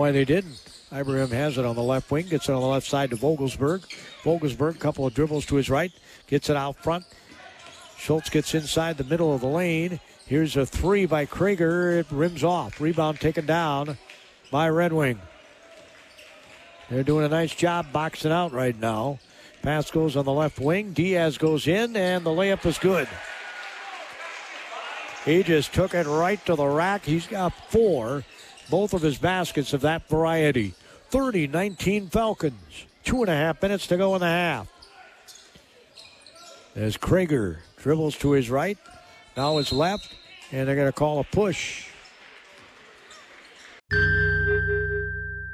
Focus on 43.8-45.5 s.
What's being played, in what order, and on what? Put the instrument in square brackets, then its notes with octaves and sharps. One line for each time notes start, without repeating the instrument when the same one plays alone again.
[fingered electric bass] C2 F#2 D#3 [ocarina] G#4 [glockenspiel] G6 A6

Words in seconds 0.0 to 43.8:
why they didn't. Ibrahim has it on the left wing, gets it on the left side to Vogelsberg. Vogelsberg, a couple of dribbles to his right, gets it out front. Schultz gets inside the middle of the lane. Here's a three by Krieger. It rims off. Rebound taken down by Red Wing. They're doing a nice job boxing out right now. Pass goes on the left wing. Diaz goes in, and the layup is good. He just took it right to the rack. He's got four. Both of his baskets of that variety. 30 19 Falcons. Two and a half minutes to go in the half. As Krager dribbles to his right, now his left, and they're going to call a push.